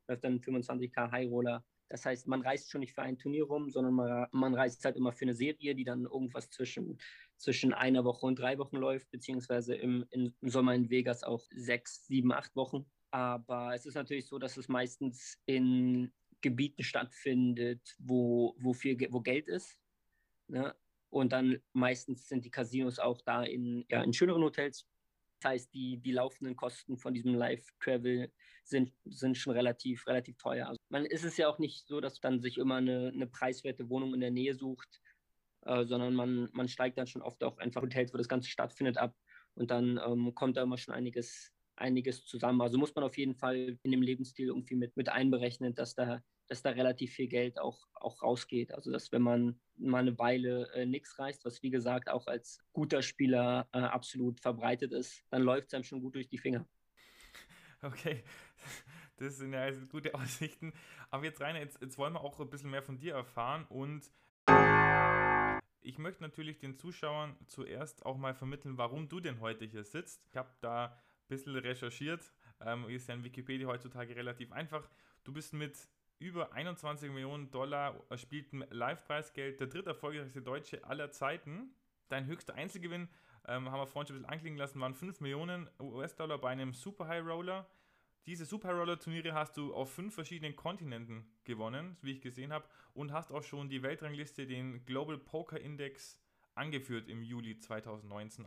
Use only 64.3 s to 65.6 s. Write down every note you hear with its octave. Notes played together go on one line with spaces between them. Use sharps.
G#1 G#4 A5 D#6